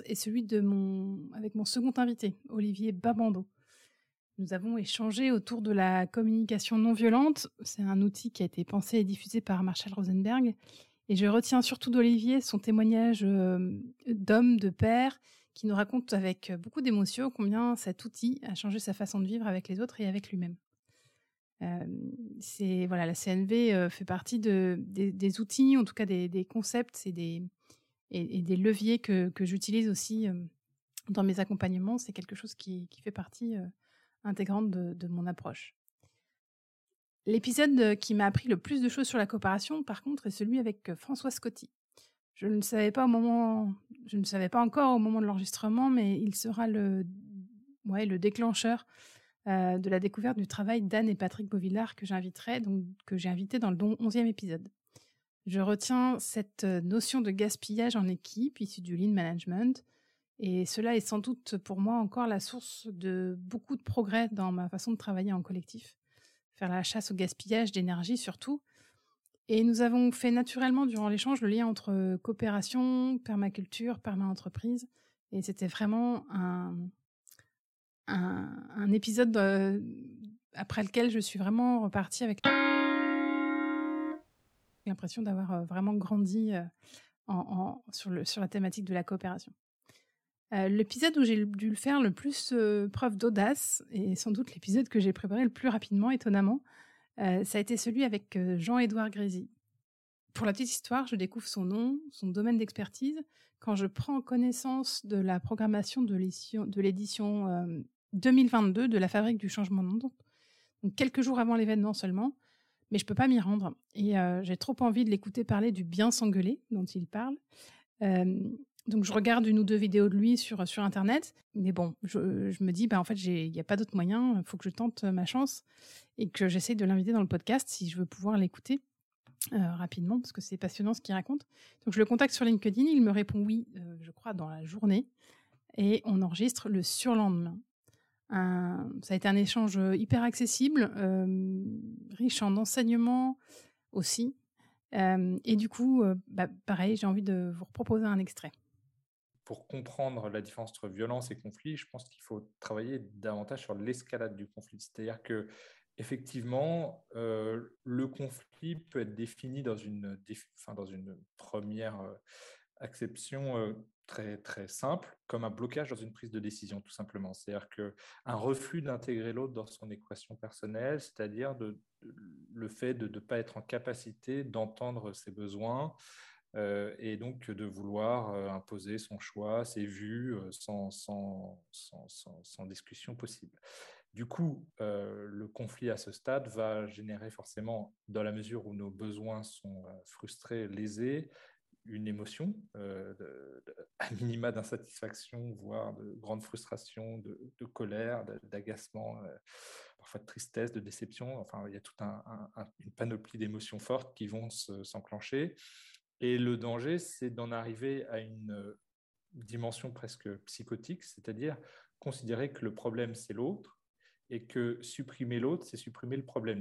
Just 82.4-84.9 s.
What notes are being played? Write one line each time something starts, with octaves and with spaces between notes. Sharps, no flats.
C#4 D#4 F4